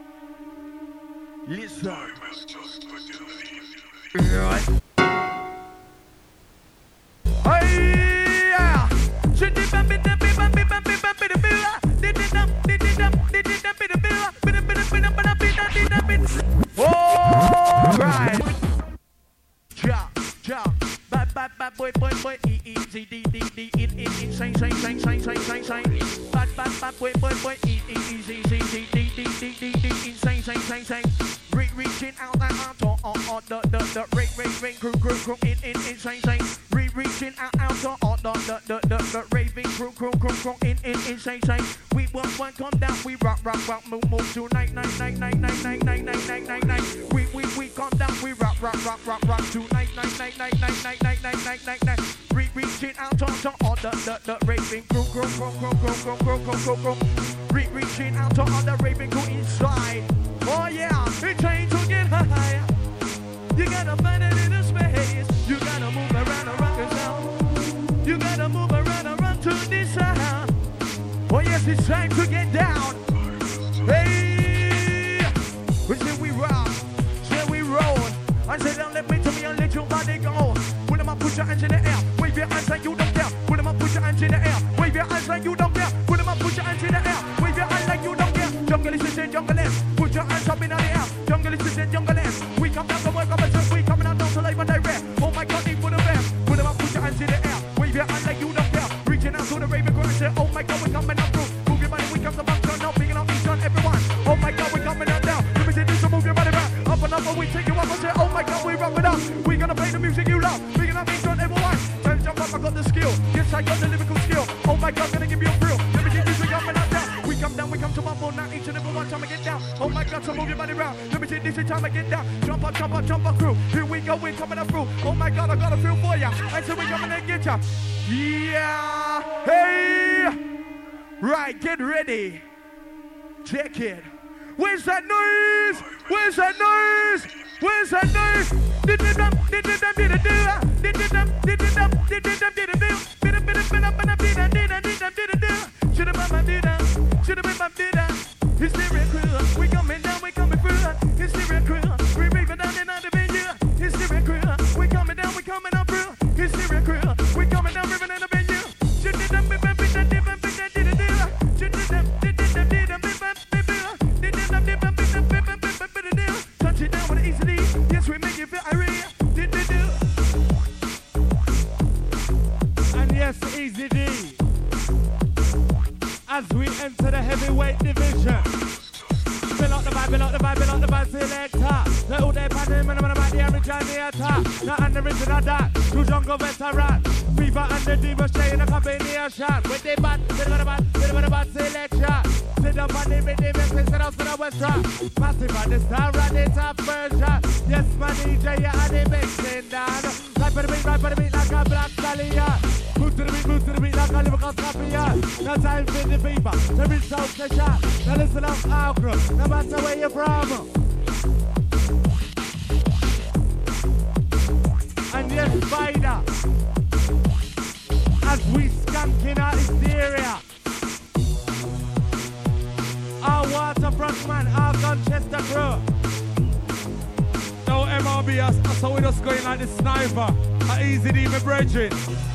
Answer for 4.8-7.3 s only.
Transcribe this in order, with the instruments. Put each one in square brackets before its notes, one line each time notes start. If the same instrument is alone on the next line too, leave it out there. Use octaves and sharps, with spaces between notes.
[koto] D#4 F#4 G#4 E5 F5